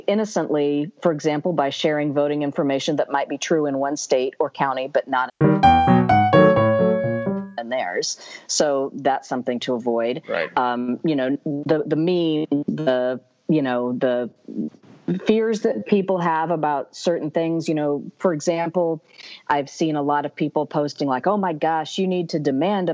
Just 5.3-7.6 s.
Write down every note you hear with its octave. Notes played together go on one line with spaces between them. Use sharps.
D#3 G3
E2 G5
B2 F#3
G#2 F#5
D#3 F#3 A3 C#5
A2 C#5
F#3 A3
A#2
G3